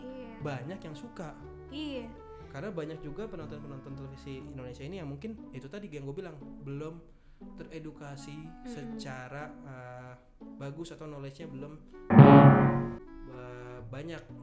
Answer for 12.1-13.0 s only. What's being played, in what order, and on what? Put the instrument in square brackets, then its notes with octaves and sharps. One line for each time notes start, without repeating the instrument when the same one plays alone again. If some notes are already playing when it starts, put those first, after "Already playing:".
Already playing: [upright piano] A#1 G#2 F#3 A#3
[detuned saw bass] C#3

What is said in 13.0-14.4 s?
uh, banyak